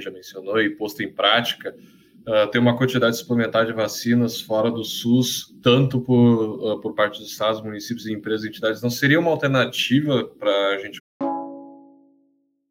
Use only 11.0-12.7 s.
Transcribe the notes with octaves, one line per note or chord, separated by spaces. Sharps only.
C#4 E4